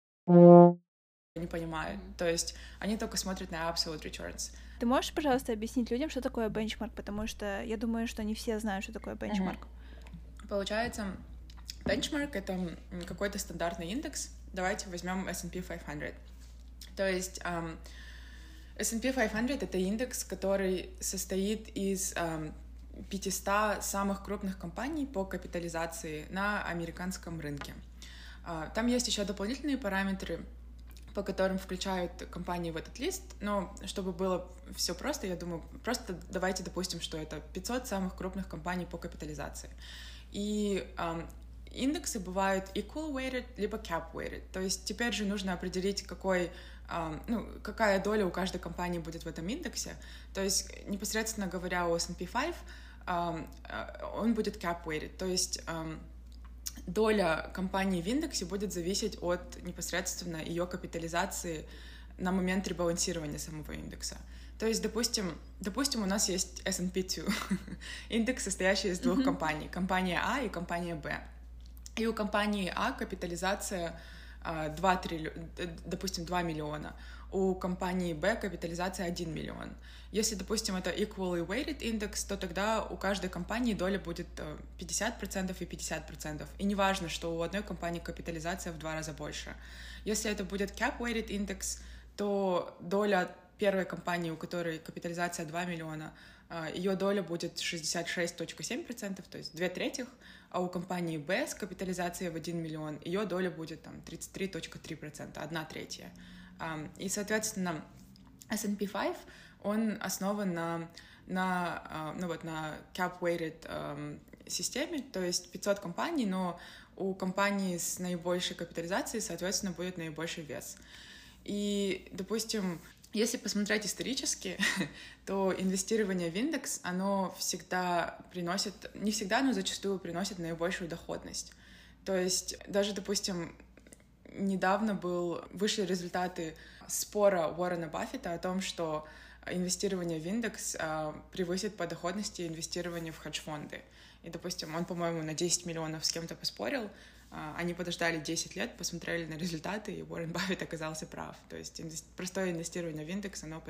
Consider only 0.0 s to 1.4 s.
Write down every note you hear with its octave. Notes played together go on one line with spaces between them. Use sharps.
F3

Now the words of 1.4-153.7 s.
не понимают. Mm-hmm. То есть они только смотрят на absolute returns. Ты можешь, пожалуйста, объяснить людям, что такое бенчмарк? Потому что я думаю, что не все знают, что такое бенчмарк. Mm-hmm. Получается, бенчмарк— это какой-то стандартный индекс. Давайте возьмем S&P 500. То есть um, S&P 500— это индекс, который состоит из um, 500 самых крупных компаний по капитализации на американском рынке. А, там есть еще дополнительные параметры, по которым включают компании в этот лист, но чтобы было все просто, я думаю, просто давайте допустим, что это 500 самых крупных компаний по капитализации. И um, индексы бывают equal weighted либо cap weighted. То есть теперь же нужно определить, какой, ну, какая доля у каждой компании будет в этом индексе. То есть непосредственно говоря о S&P 5, um, он будет cap weighted. То есть доля компании в индексе будет зависеть от непосредственно ее капитализации на момент ребалансирования самого индекса. То есть, допустим, допустим, у нас есть S&P 2, индекс, состоящий из двух mm-hmm. компаний, компания А и компания Б. И у компании А капитализация 2 трилли... допустим, 2 миллиона. У компании Б капитализация 1 миллион. Если, допустим, это equally weighted индекс, то тогда у каждой компании доля будет 50% и 50%. И не важно, что у одной компании капитализация в два раза больше. Если это будет cap weighted индекс, то доля первой компании, у которой капитализация 2 миллиона, а, ее доля будет 66.7%, то есть две трети, а у компании B с капитализацией в 1 миллион ее доля будет там 33.3%, одна третья. И, соответственно, S&P 5, он основан на, на, а, ну вот, на cap-weighted системе, то есть 500 компаний, но у компании с наибольшей капитализацией, соответственно, будет наибольший вес. И, допустим, если посмотреть исторически, то инвестирование в индекс, оно всегда приносит, не всегда, но зачастую приносит наибольшую доходность. То есть даже, допустим, недавно был, вышли результаты спора Уоррена Баффета о том, что инвестирование в индекс а, превысит по доходности инвестирование в хедж-фонды. И, допустим, он, по-моему, на 10 миллионов с кем-то поспорил, они подождали 10 лет, посмотрели на результаты, и Уоррен Баффет оказался прав. То есть простое инвестирование в индекс, оно по